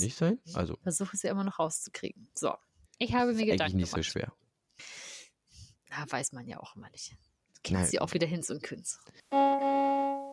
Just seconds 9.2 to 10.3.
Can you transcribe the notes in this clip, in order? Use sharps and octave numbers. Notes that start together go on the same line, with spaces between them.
C#4
C#4